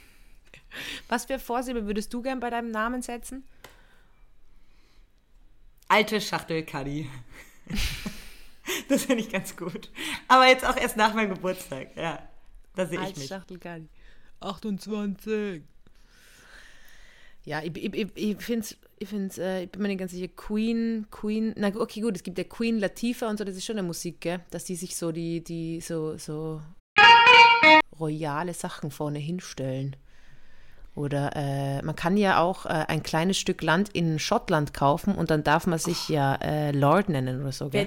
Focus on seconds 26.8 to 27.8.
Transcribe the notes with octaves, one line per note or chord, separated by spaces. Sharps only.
G#4
A#4
B4
A#4
D#4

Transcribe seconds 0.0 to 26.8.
was für Vorsilbe würdest du gern bei deinem Namen setzen? Alte Schachtelkaddi. das finde ich ganz gut. Aber jetzt auch erst nach meinem Geburtstag, ja. Da sehe ich mich. Schachtelkaddi. 28. Ja, ich, ich, ich finde es ich, find's, äh, ich bin mir nicht ganz sicher, Queen, Queen, na okay, gut, es gibt ja Queen Latifah und so, das ist schon eine Musik, gell? dass die sich so die, die so, so